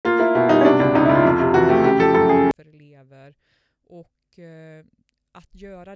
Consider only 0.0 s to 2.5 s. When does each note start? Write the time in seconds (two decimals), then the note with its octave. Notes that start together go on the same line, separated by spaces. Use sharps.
0.05 A#3 F4
0.19 A#3 E4
0.35 B2 E4
0.49 G3 D#4
0.61 C#4
0.65 C3 D4
0.80 C#2 D4
0.95 C#2 D#4
1.05 C#2 E4
1.15 F4
1.25 F2
1.40 C3
1.54 E3 F#4
1.69 A3 G4
1.84 C#3 G4
1.99 F3 A4
2.14 F#2 A4
2.29 C#3 G#4